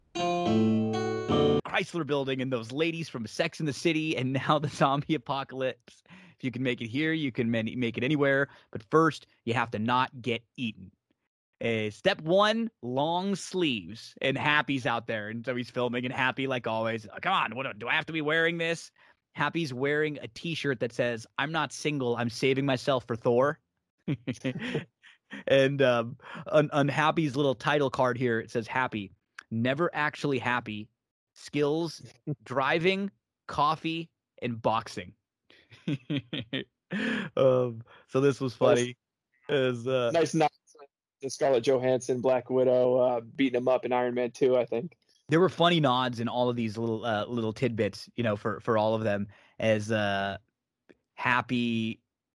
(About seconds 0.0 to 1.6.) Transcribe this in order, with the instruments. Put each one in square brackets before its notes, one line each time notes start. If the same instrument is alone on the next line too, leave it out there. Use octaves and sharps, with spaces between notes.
[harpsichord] F3 F4
[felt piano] A2 D#5 [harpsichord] A3
[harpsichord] F#4
[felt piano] F#1 D3 D6 [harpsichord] C2 B2